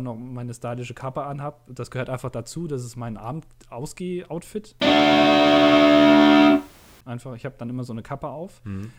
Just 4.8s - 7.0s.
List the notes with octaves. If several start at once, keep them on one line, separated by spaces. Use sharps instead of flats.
D4 F#4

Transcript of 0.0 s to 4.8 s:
noch meine stylische Kappe anhab. Das gehört einfach dazu. Das ist mein Abend-Ausgeh-Outfit.